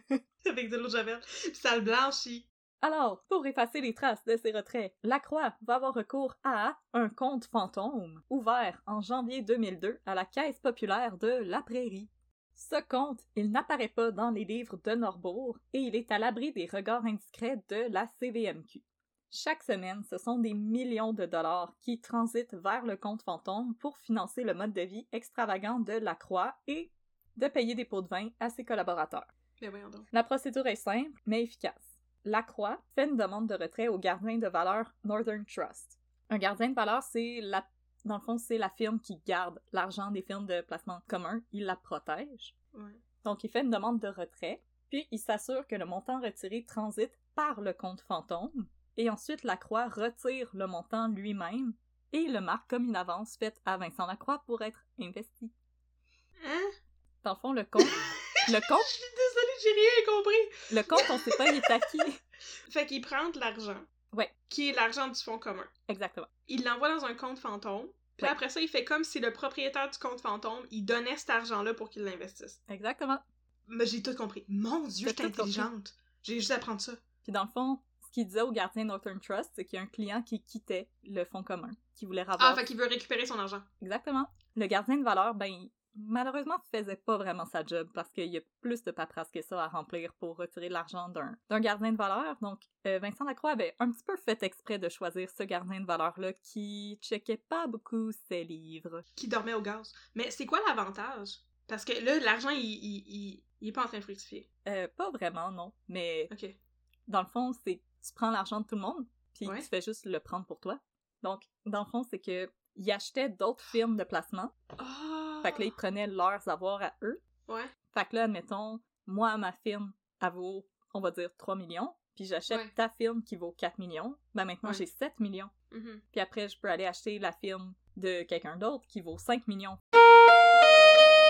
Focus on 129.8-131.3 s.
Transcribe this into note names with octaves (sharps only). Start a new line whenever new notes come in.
A#4
F5
D#5
D#5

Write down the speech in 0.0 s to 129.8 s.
Avec de l'eau de javel. Puis ça le blanchit. Alors, pour effacer les traces de ces retraits, la Croix va avoir recours à un compte fantôme ouvert en janvier 2002 à la Caisse populaire de La Prairie. Ce compte, il n'apparaît pas dans les livres de Norbourg et il est à l'abri des regards indiscrets de la CVMQ. Chaque semaine, ce sont des millions de dollars qui transitent vers le compte fantôme pour financer le mode de vie extravagant de la Croix et de payer des pots de vin à ses collaborateurs. Mais voyons donc. La procédure est simple, mais efficace. La Croix fait une demande de retrait au gardien de valeur Northern Trust. Un gardien de valeur, c'est la... Dans le fond, c'est la firme qui garde l'argent des firmes de placement commun. Il la protège. Ouais. Donc, il fait une demande de retrait, puis il s'assure que le montant retiré transite par le compte fantôme, et ensuite Lacroix retire le montant lui-même et le marque comme une avance faite à Vincent Lacroix pour être investi. Hein? Dans le fond, le compte... le compte... Je suis désolée, j'ai rien compris. Le compte, on sait pas, il est à qui. Fait qu'il prend de l'argent. Ouais. Qui est l'argent du fonds commun. Exactement. Il l'envoie dans un compte fantôme. Puis Ouais. après ça, il fait comme si le propriétaire du compte fantôme, il donnait cet argent-là pour qu'il l'investisse. Exactement. Mais j'ai tout compris. Mon dieu, j'étais intelligente. J'ai juste à apprendre ça. Puis dans le fond, qu'il disait au gardien Northern Trust, c'est qu'il y a un client qui quittait le fonds commun, qui voulait avoir... Ah, fait qu'il veut récupérer son argent. Exactement. Le gardien de valeur, ben, malheureusement, faisait pas vraiment sa job parce qu'il y a plus de paperasse que ça à remplir pour retirer l'argent d'un d'un gardien de valeur. Donc, euh, Vincent Lacroix avait un petit peu fait exprès de choisir ce gardien de valeur-là qui checkait pas beaucoup ses livres. Qui dormait au gaz. Mais c'est quoi l'avantage? Parce que là, l'argent, il, il, il, il est pas en train de fructifier. Euh, pas vraiment, non. Mais Ok. dans le fond, c'est tu prends l'argent de tout le monde, puis Ouais. tu fais juste le prendre pour toi. Donc, dans le fond, c'est que il achetait d'autres firmes de placement. Ah! Fait que là, ils prenaient leurs avoirs à eux. Ouais. Fait que là, admettons, moi, ma firme, elle vaut, on va dire, 3 millions, puis j'achète Ouais. ta firme qui vaut 4 millions, ben maintenant Ouais. j'ai 7 millions. Mhm. Puis après, je peux aller acheter la firme de quelqu'un d'autre qui vaut 5 millions,